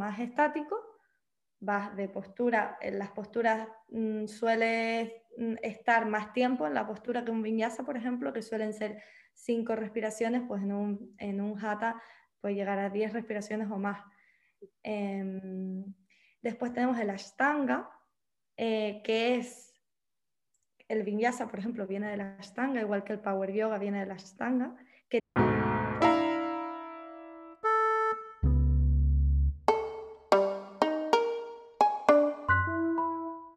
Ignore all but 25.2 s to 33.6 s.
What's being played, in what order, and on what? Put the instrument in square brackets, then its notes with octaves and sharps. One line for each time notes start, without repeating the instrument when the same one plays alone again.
[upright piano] D2 G#2 B2 A3
D4 E4 F5 A#5
[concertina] A4
[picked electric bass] C#2 C#3 G#3 B3
[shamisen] A4
G3
D#4
A#4
G#5
D4
[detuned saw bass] F#2 [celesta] C6 F#6 B6
[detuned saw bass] E4
[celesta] B5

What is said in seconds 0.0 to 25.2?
más estático, vas de postura, en las posturas mm, suele mm, estar más tiempo en la postura que un vinyasa, por ejemplo, que suelen ser cinco respiraciones, pues en un, en un hatha puede llegar a 10 respiraciones o más. Em, después tenemos el ashtanga, eh, que es el vinyasa, por ejemplo, viene de la ashtanga, igual que el power yoga viene de la ashtanga, que